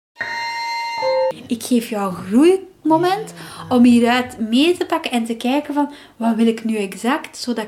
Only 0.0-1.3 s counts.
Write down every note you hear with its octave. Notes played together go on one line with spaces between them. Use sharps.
A#5 A#6 C7
C5 A5